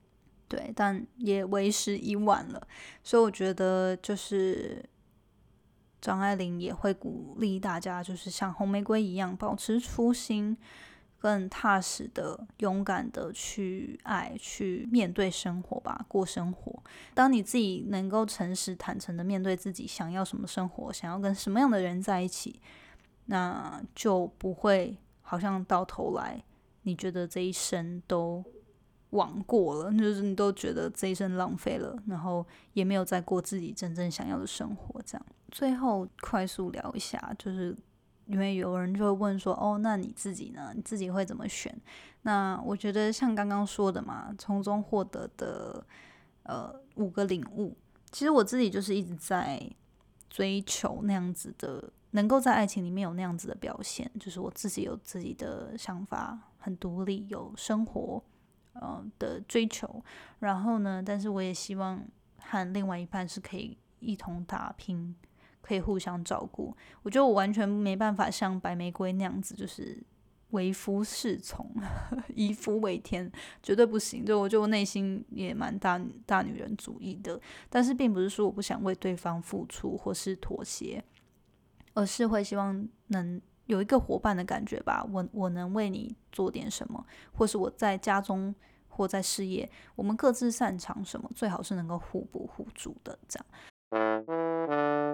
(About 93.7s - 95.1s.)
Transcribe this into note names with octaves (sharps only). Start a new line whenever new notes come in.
A2
E3
D3